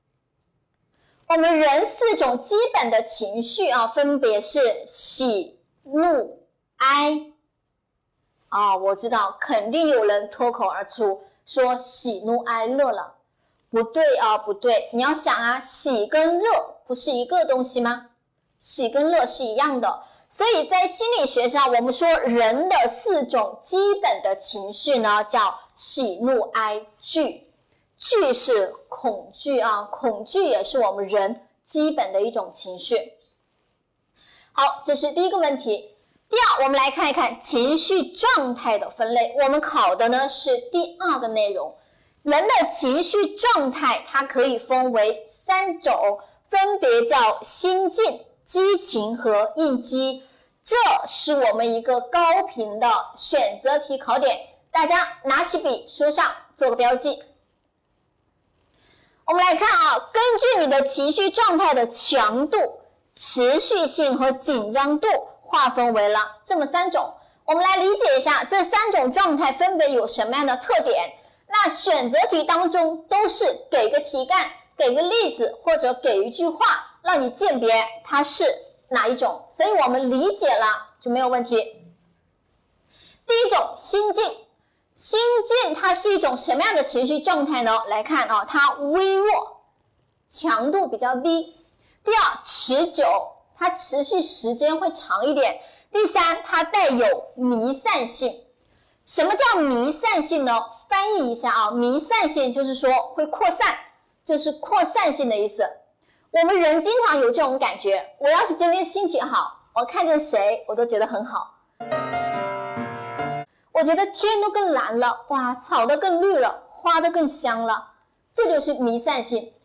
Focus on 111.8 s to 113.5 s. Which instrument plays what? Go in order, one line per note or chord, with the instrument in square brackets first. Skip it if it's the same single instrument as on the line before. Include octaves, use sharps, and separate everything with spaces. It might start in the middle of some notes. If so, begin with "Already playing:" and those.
Already playing: [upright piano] D3 A#3 F5
C3 D#5
F5
G3
A#2
D3 F5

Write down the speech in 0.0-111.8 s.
我们人四种基本的情绪啊，分别是喜、怒、哀。啊，我知道，肯定有人脱口而出说喜怒哀乐了。不对啊，不对！你要想啊，喜跟乐不是一个东西吗？喜跟乐是一样的，所以在心理学上，我们说人的四种基本的情绪呢，叫喜怒哀惧。惧是恐惧啊，恐惧也是我们人基本的一种情绪。好，这是第一个问题。第二，我们来看一看情绪状态的分类。我们考的呢是第二个内容。人的情绪状态，它可以分为三种，分别叫心境、激情和应激。这是我们一个高频的选择题考点，大家拿起笔，书上做个标记。我们来看啊，根据你的情绪状态的强度、持续性和紧张度，划分为了这么三种。我们来理解一下这三种状态分别有什么样的特点。那选择题当中都是给个题干，给个例子，或者给一句话，让你鉴别它是哪一种。所以我们理解了就没有问题。第一种心境，心境它是一种什么样的情绪状态呢？来看啊，它微弱，强度比较低。第二，持久，它持续时间会长一点。第三，它带有弥散性。什么叫弥散性呢？翻译一下啊，弥散性就是说会扩散，就是扩散性的意思。我们人经常有这种感觉，我要是今天心情好，我看见谁我都觉得很好，